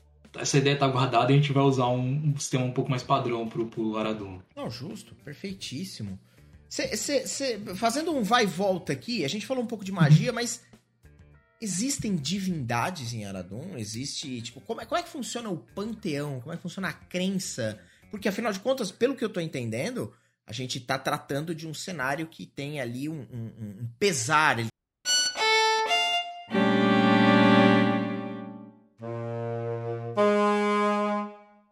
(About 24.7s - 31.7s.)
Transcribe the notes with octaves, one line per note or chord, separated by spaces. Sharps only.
F#6
A4
F5
A#2 G3 A3 C#4 D4 G4
A#2
G#3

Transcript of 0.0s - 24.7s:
Essa ideia tá guardada e a gente vai usar um, um sistema um pouco mais padrão pro, pro Aradum. Não, justo, perfeitíssimo. Cê, cê- cê- fazendo um vai e volta aqui, a gente falou um pouco de magia, mas existem divindades em Aradon? Existe, tipo, como é, como é que funciona o panteão? Como é que funciona a crença? Porque, afinal de contas, pelo que eu tô entendendo, a gente tá tratando de um cenário que tem ali um, um- um pesar, ele